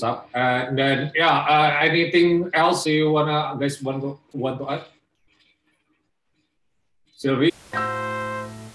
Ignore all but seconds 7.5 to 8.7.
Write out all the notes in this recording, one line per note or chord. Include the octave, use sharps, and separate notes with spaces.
A2 F4 F#4 C5 E6 G6 A#6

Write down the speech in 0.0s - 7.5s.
up. And then, yeah, uh, anything else you wanna guys want to want to add? Sylvie,